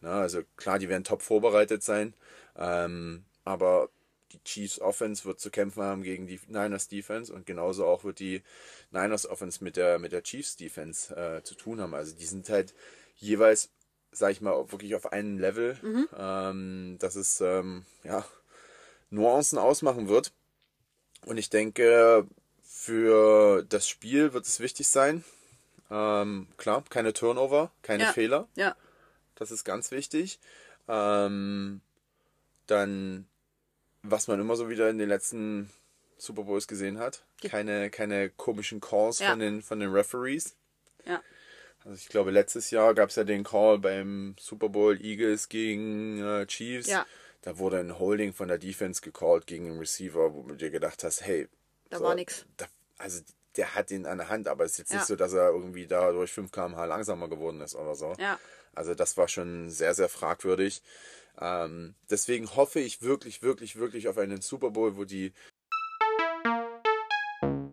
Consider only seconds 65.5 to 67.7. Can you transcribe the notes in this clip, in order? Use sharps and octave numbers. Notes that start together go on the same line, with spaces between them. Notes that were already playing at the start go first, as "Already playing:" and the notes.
E6
A4
E4
A#3
A4
G#5
C#2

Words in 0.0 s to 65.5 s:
Ne? Also klar, die werden top vorbereitet sein, ähm, aber die Chiefs Offense wird zu kämpfen haben gegen die Niners Defense und genauso auch wird die Niners Offense mit der mit der Chiefs Defense äh, zu tun haben. Also die sind halt jeweils, sag ich mal, wirklich auf einem Level, ähm, dass es ähm, ja Nuancen ausmachen wird. Und ich denke, für das Spiel wird es wichtig sein. Ähm, klar, keine Turnover, keine Ja. Fehler. Ja. Das ist ganz wichtig. Ähm, dann, was man immer so wieder in den letzten Super Bowls gesehen hat, keine, keine komischen Calls Ja. von, den, von den Referees. Ja. Also ich glaube, letztes Jahr gab es ja den Call beim Super Bowl Eagles gegen äh, Chiefs. Ja. Da wurde ein Holding von der Defense gecallt gegen den Receiver, wo du dir gedacht hast, hey, Da war nix. da- Also der hat ihn an der Hand, aber es ist jetzt Ja. nicht so, dass er irgendwie da durch 5 km/h langsamer geworden ist oder so. Ja. Also das war schon sehr, sehr fragwürdig. Ähm, deswegen hoffe ich wirklich, wirklich, wirklich auf einen Super Bowl, wo die